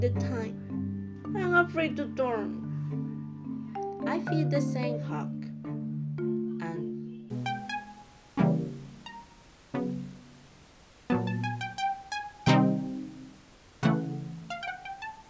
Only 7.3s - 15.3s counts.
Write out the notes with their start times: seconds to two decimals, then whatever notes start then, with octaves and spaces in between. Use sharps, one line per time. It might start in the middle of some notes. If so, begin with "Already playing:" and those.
Already playing: B2 G#3 B3
7.46 G5
7.69 G#5
8.37 C#3 E3 G3 A#3 C#4
9.06 A#5
9.74 C#3 F#3 B3
11.10 A#2 F#3 B3 A5
11.27 A5
11.44 G#5
11.61 G5
11.78 G5
12.12 G#5
12.46 C3 D#3 G3 C4 D#4 G5
13.83 C#3 E3 A3 F#5
14.50 F5
14.63 G5
14.68 F#5
14.85 G5
15.02 A5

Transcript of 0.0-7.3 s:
the time. I'm afraid to turn. I feel the same Huck. And